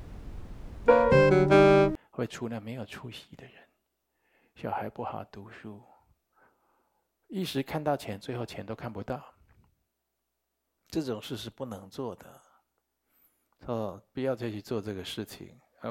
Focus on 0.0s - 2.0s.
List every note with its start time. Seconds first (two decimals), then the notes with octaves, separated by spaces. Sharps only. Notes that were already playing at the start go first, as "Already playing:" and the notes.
0.88 A#3 A#4 B4 C#5
1.11 D3 G3 C5
1.30 F#3
1.50 G3 D#4